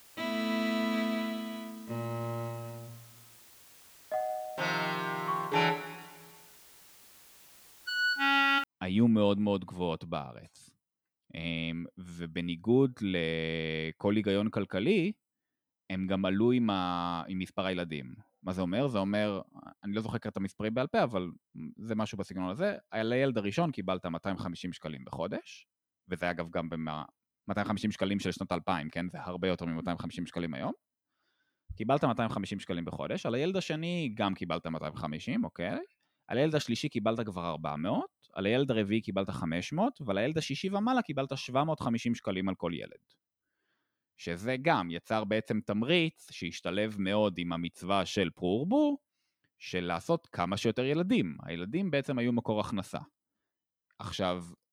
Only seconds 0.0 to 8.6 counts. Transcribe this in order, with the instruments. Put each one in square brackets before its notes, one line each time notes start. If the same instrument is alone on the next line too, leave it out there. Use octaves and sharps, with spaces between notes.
[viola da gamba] A3 B3 E4
A#2
[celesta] D#5 F#5
[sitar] C3 D#3 F3
[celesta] C#6
[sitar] D3 E3 F#3 [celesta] G#4 A5 D7
[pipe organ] F#6
C#4